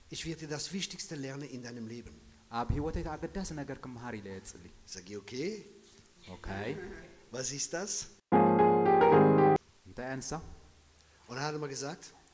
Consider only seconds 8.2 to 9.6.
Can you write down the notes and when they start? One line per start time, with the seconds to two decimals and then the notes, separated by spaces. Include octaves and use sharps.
8.32 G#2 F3 A#3 C#4 G#4
8.59 G#4
8.86 G4
9.01 A#4
9.12 G#2 D#3 G3 C4 G#4
9.38 G4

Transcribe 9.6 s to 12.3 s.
እንታይ ኣንሳ Und dann hat er mir gesagt,